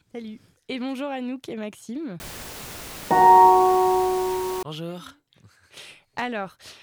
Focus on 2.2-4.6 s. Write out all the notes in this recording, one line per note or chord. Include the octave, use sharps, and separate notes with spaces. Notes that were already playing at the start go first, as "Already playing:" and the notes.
F#4 A#5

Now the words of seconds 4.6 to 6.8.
Bonjour. Alors,